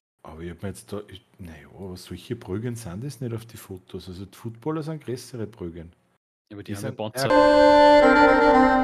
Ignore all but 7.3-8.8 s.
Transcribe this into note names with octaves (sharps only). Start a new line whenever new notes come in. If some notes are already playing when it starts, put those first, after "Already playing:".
Already playing: D4 C5
C4 A#4
D4
C4
D4
C4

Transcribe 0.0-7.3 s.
Aber ich habe mir jetzt da, naja, aber solche Brüggen sind es nicht auf die Fotos. Also die Footballer sind größere Brüggen. Ja, aber die, die haben sind, Panzer.